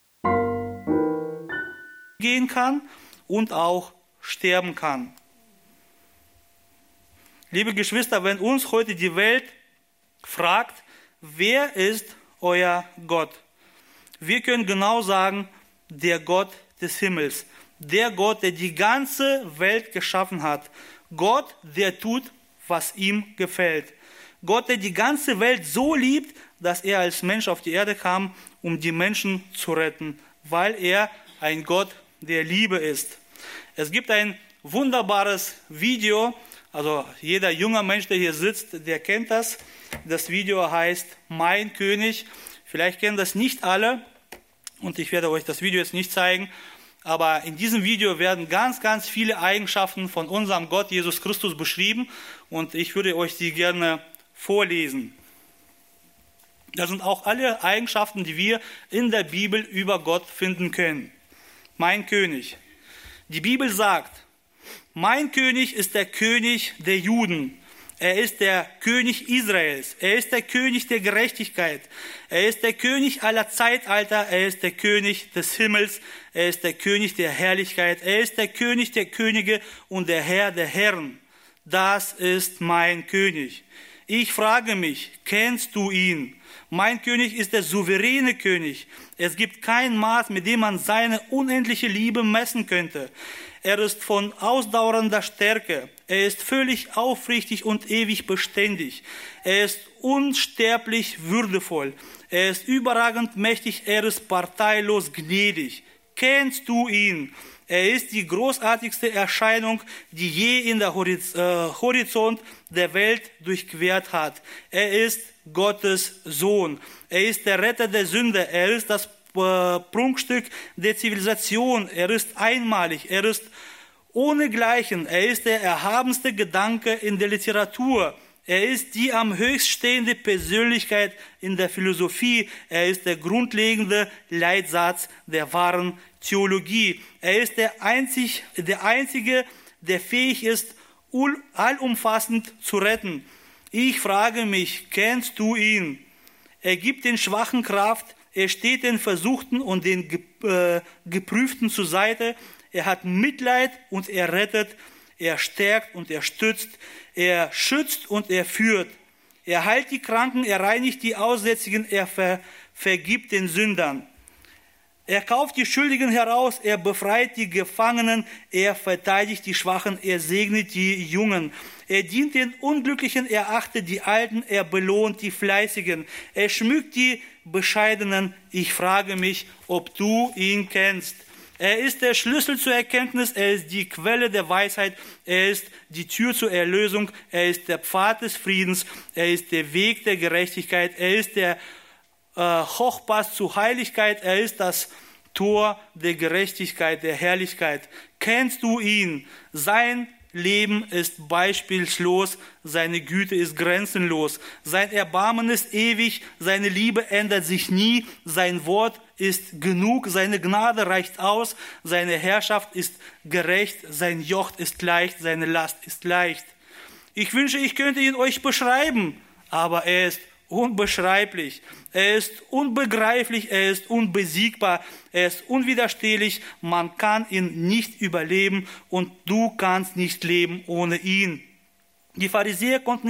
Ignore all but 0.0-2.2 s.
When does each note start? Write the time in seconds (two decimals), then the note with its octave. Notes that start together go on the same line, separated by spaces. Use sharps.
0.24 G1 A#4 F5 C6 B6
0.87 D#3 E3 A4 B4
1.49 F#6 A6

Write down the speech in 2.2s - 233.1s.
gehen kann und auch sterben kann. Liebe Geschwister, wenn uns heute die Welt fragt, wer ist euer Gott? Wir können genau sagen, der Gott des Himmels, der Gott, der die ganze Welt geschaffen hat, Gott, der tut, was ihm gefällt. Gott, der die ganze Welt so liebt, dass er als Mensch auf die Erde kam, um die Menschen zu retten, weil er ein Gott der Liebe ist. Es gibt ein wunderbares Video, also jeder junge Mensch, der hier sitzt, der kennt das. Das Video heißt Mein König. Vielleicht kennen das nicht alle. Und ich werde euch das Video jetzt nicht zeigen, aber in diesem Video werden ganz, ganz viele Eigenschaften von unserem Gott Jesus Christus beschrieben und ich würde euch die gerne vorlesen. Das sind auch alle Eigenschaften, die wir in der Bibel über Gott finden können. Mein König. Die Bibel sagt, mein König ist der König der Juden. Er ist der König Israels. Er ist der König der Gerechtigkeit. Er ist der König aller Zeitalter. Er ist der König des Himmels. Er ist der König der Herrlichkeit. Er ist der König der Könige und der Herr der Herren. Das ist mein König. Ich frage mich, kennst du ihn? Mein König ist der souveräne König. Es gibt kein Maß, mit dem man seine unendliche Liebe messen könnte. Er ist von ausdauernder Stärke. Er ist völlig aufrichtig und ewig beständig. Er ist unsterblich würdevoll. Er ist überragend mächtig. Er ist parteilos gnädig. Kennst du ihn? Er ist die großartigste Erscheinung, die je in der Horiz äh, Horizont der Welt durchquert hat. Er ist Gottes Sohn. Er ist der Retter der Sünde. Er ist das äh, Prunkstück der Zivilisation. Er ist einmalig. Er ist ohnegleichen. Er ist der erhabenste Gedanke in der Literatur. Er ist die am höchst stehende Persönlichkeit in der Philosophie. Er ist der grundlegende Leitsatz der wahren Theologie. Er ist der, einzig, der Einzige, der fähig ist, allumfassend zu retten. Ich frage mich, kennst du ihn? Er gibt den Schwachen Kraft, er steht den Versuchten und den äh, Geprüften zur Seite, er hat Mitleid und er rettet, er stärkt und er stützt, er schützt und er führt. Er heilt die Kranken, er reinigt die Aussätzigen, er ver vergibt den Sündern. Er kauft die Schuldigen heraus, er befreit die Gefangenen, er verteidigt die Schwachen, er segnet die Jungen. Er dient den Unglücklichen, er achtet die Alten, er belohnt die Fleißigen, er schmückt die Bescheidenen. Ich frage mich, ob du ihn kennst. Er ist der Schlüssel zur Erkenntnis, er ist die Quelle der Weisheit, er ist die Tür zur Erlösung, er ist der Pfad des Friedens, er ist der Weg der Gerechtigkeit, er ist der äh, Hochpass zur Heiligkeit, er ist das Tor der Gerechtigkeit, der Herrlichkeit. Kennst du ihn? Sein Leben ist beispielslos, seine Güte ist grenzenlos, sein Erbarmen ist ewig, seine Liebe ändert sich nie, sein Wort ist genug, seine Gnade reicht aus, seine Herrschaft ist gerecht, sein Joch ist leicht, seine Last ist leicht. Ich wünsche, ich könnte ihn euch beschreiben, aber er ist unbeschreiblich, er ist unbegreiflich, er ist unbesiegbar, er ist unwiderstehlich, man kann ihn nicht überleben und du kannst nicht leben ohne ihn. Die Pharisäer konnten